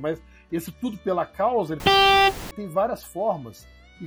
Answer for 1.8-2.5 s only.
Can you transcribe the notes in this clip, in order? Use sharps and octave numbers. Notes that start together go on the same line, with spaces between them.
G4